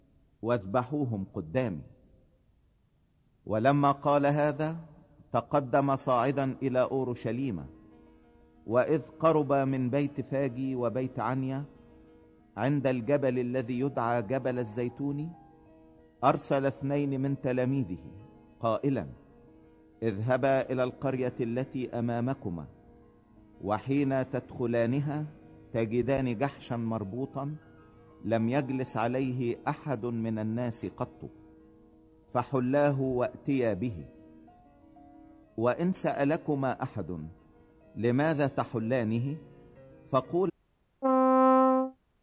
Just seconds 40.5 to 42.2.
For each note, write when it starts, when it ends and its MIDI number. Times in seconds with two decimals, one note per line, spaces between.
41.04 41.84 60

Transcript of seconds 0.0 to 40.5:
واذبحوهم قدامي. ولما قال هذا تقدم صاعدا إلى أورشليم وإذ قرب من بيت فاجي وبيت عنيا عند الجبل الذي يدعى جبل الزيتون أرسل اثنين من تلاميذه قائلا اذهبا إلى القرية التي أمامكما وحين تدخلانها تجدان جحشا مربوطا لم يجلس عليه أحد من الناس قط فحلاه واتيا به. وإن سألكما أحد لماذا تحلانه؟ فقول